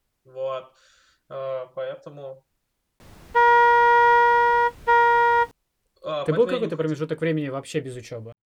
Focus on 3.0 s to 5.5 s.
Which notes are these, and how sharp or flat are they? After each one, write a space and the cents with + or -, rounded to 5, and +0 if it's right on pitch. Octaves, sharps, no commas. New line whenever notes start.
A#4 +35
A#4 +25